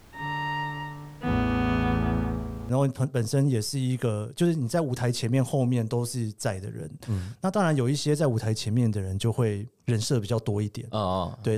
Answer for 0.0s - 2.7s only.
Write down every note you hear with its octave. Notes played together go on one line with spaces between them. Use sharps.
D3 A#5
A1 E2 B3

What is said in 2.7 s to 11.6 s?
然后本本身也是一个，就是你在舞台前面、后面都是在的人，嗯。那当然有一些在舞台前面的人就会人设比较多一点，哦，对。